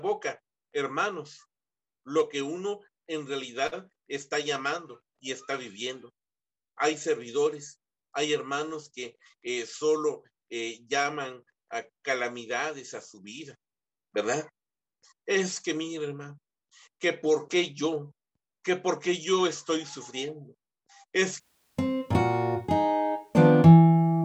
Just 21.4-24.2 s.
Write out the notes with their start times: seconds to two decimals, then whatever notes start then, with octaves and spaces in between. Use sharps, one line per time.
21.78 C4
22.10 A#2 F4 F#4
22.68 D#4 G#4
23.35 D#3 F3 B3 C4 D4 D5
23.64 E3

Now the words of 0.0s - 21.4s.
boca, hermanos, lo que uno en realidad está llamando y está viviendo. Hay servidores, hay hermanos que eh, solo eh, llaman a calamidades a su vida, ¿verdad? Es que mira, hermano, que por qué yo, que por qué yo estoy sufriendo. Es